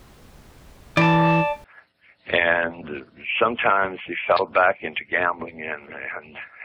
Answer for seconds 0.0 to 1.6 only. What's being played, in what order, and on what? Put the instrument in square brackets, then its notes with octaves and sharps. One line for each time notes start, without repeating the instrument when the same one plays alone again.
[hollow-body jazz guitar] E3 [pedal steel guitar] D5 A5